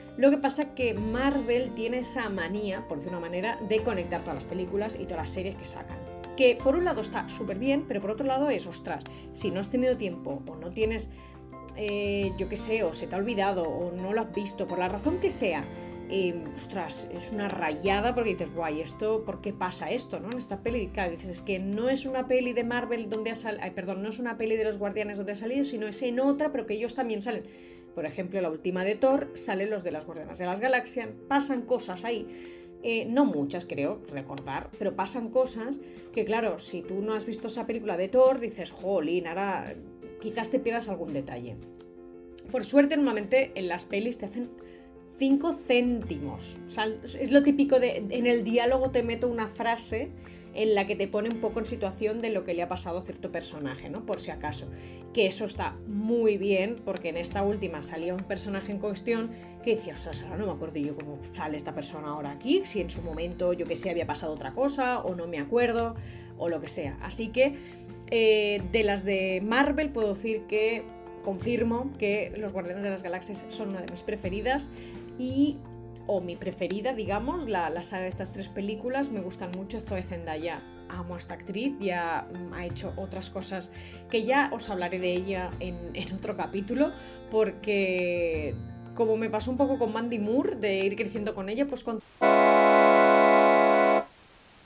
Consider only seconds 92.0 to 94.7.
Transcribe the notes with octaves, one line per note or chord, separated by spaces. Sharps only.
G#3 C#4 F4 B4 E5 F#5